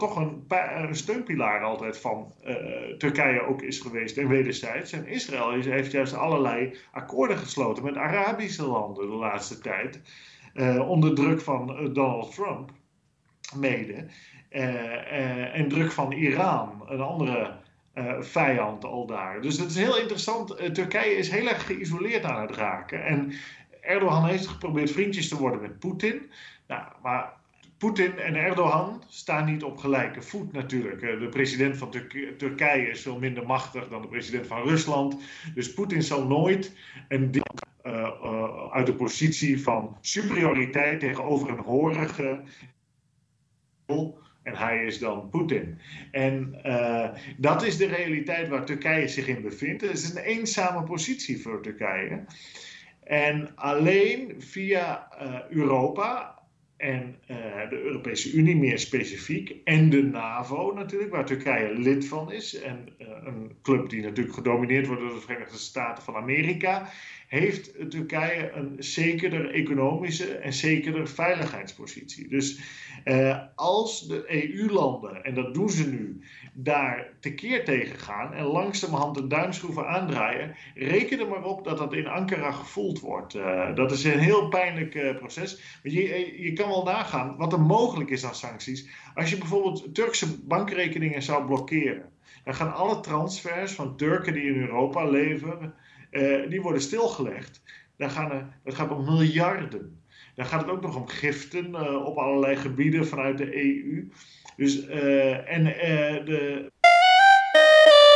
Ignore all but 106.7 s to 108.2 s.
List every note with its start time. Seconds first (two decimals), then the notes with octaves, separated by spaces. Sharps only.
106.84 F5
107.02 F#5
107.19 G5
107.55 D#5
107.86 D#5
107.91 D5